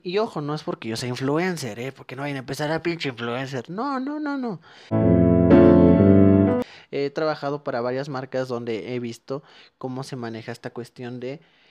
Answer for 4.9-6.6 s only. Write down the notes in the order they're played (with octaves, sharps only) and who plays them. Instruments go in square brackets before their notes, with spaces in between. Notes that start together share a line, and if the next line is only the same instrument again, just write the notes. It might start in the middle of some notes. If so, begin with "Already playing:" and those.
Already playing: [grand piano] A2 E3 A3 C#4 E4
[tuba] F2
[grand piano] D3 F3 A3 C#4
[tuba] G2
[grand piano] B3